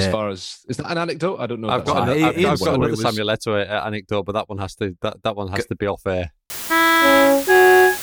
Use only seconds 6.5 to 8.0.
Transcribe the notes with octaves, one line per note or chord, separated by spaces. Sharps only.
E4
C#4
F#4 G#5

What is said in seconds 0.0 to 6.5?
as far as is that an anecdote? I don't know. I've got, an he- another, I've, he I've got another was- Samuel Eto'o uh, anecdote, but that one has to that, that one has to be off air,